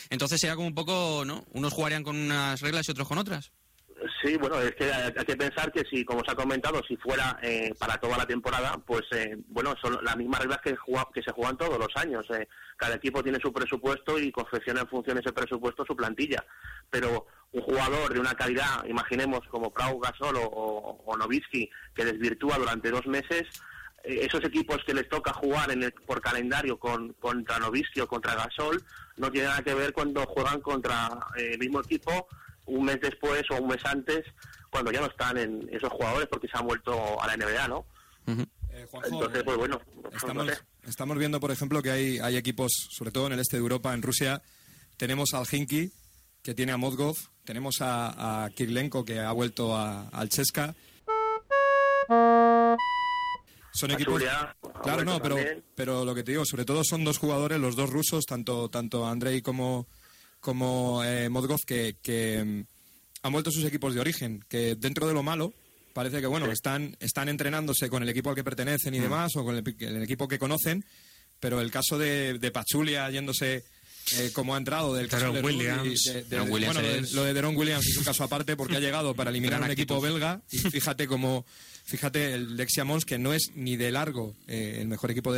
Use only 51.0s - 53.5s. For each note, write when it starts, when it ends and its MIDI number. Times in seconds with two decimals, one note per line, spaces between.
51.08 51.36 69
51.51 52.02 73
52.10 52.74 58
52.78 53.34 83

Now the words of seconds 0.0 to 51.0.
Entonces sería como un poco, ¿no? Unos jugarían con unas reglas y otros con otras. Sí, bueno, es que hay, que pensar que si, como se ha comentado, si fuera eh, para toda la temporada, pues eh, bueno, son las mismas reglas que, se juegan todos los años. eh. Cada equipo tiene su presupuesto y confecciona en función de ese presupuesto su plantilla. Pero un jugador de una calidad, imaginemos como Pau Gasol o, o, Nowitzki, que desvirtúa durante dos meses, eh, esos equipos que les toca jugar en el- por calendario con, contra Nowitzki o contra Gasol no tiene nada que ver cuando juegan contra eh, el mismo equipo un mes después o un mes antes, cuando ya no están en esos jugadores porque se han vuelto a la NBA, ¿no? Entonces, pues bueno, Estamos, no sé. estamos viendo, por ejemplo, que hay, hay equipos, sobre todo en el este de Europa, en Rusia, tenemos al Hinky, que tiene a Mozgov, tenemos a, a Kirlenko, que ha vuelto a- al Chesca.